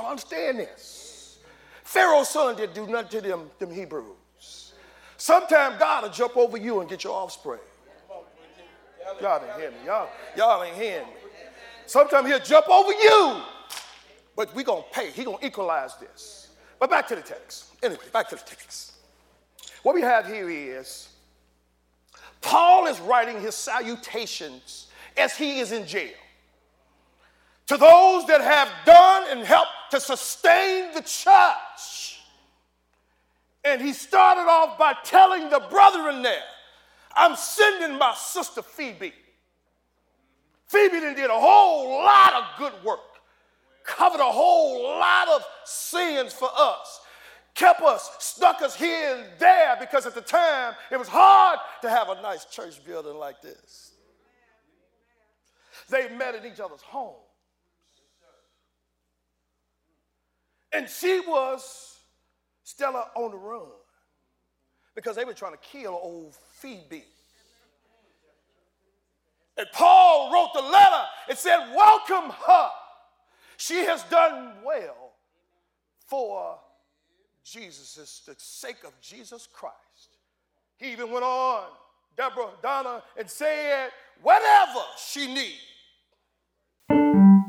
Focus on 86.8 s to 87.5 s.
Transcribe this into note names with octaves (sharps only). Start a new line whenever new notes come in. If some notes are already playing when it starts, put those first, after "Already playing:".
D4 A4
G3